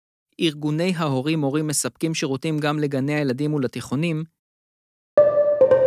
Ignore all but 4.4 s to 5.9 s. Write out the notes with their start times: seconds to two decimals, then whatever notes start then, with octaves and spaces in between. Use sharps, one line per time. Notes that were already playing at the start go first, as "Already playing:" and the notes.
5.18 D5
5.61 C5
5.71 C5